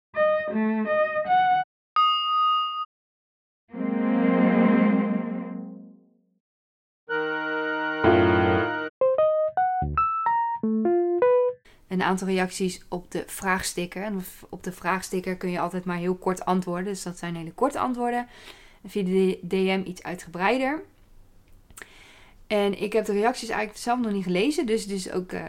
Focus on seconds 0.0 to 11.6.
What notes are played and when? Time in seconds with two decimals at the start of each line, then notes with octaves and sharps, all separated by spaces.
0.15 D#5
0.51 A3
0.88 D#5
1.27 F#5
1.96 D#6
3.74 F#3 G#3 A#3 C4
7.10 D#3 A#4 F#6
8.04 F#2 A2 E4 F4
9.01 C5
9.18 D#5
9.57 F#5
9.82 D2
9.97 E6
10.26 A#5
10.63 A3
10.85 F4
11.22 B4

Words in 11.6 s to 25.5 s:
een aantal reacties op de vraagsticker. En op de vraagsticker kun je altijd maar heel kort antwoorden, dus dat zijn hele korte antwoorden. En via de DM iets uitgebreider. En ik heb de reacties eigenlijk zelf nog niet gelezen, dus het is ook,